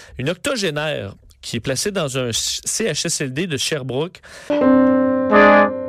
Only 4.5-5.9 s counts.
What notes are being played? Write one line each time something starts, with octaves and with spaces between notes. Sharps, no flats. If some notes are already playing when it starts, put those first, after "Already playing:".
Already playing: D4
C4
G#3 D4 G#4 D5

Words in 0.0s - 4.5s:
Une octogénaire qui est placée dans un CHSLD de Sherbrooke